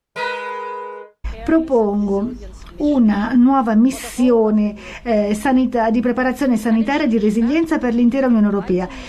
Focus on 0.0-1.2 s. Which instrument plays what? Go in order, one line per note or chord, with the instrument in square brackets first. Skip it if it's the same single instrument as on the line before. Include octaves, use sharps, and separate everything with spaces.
[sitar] G#3 A#4 B4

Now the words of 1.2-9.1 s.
propongo una nuova missione eh, sanita- di preparazione sanitaria e di resilienza per l'intera Unione Europea,